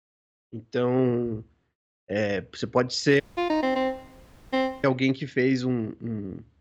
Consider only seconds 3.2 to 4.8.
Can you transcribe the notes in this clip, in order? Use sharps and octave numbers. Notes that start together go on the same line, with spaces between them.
F4
D#4
C4
C4
C4